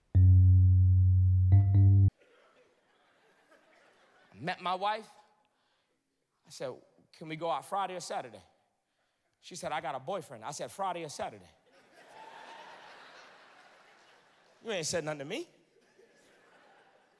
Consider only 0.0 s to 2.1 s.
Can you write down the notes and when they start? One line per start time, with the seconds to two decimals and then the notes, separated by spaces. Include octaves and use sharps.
0.15 F#2
1.52 G2
1.75 G2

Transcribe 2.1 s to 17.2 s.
I met my wife. I said, Can we go out Friday or Saturday? She said, I got a boyfriend. I said, Friday or Saturday? You ain't said nothing to me.